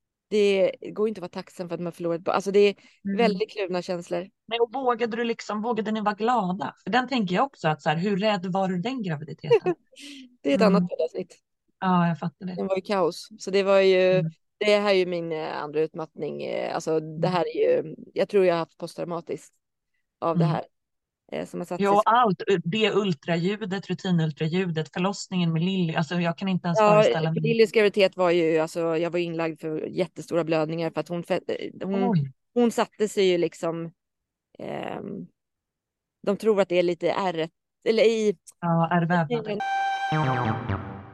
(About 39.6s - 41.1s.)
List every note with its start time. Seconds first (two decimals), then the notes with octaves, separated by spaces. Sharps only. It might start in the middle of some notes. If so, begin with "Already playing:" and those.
Already playing: G5
40.12 D#3
40.23 C3
40.33 B2
40.45 A2
40.69 G2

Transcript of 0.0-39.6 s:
det går inte att vara tacksam för att man förlorat Alltså det är mm. väldigt kluvna känslor. Nej, och vågade du liksom, vågade ni vara glada? För den tänker jag också att så här, hur rädd var du den graviditeten? det är ett mm. annat poddavsnitt. Ja, jag fattar det. Den var ju kaos. Så det var ju, mm. det här är ju min eh, andra utmattning. Eh, alltså det mm. här är ju, jag tror jag har haft posttraumatiskt av det mm. här. Eh, som har satt ja, allt. Det ultraljudet, rutinultraljudet, förlossningen med Lilly. Alltså jag kan inte ens ja, föreställa mig. Lillys graviditet var ju, alltså jag var inlagd för jättestora blödningar för att hon, eh, hon, hon satte sig ju liksom. Eh, de tror att det är lite ärret eller i... Ja, ärrvävnad.